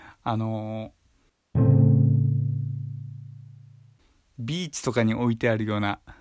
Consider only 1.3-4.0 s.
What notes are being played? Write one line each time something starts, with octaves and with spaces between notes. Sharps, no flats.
A2 C#3 A3 C4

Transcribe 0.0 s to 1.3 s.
あのー、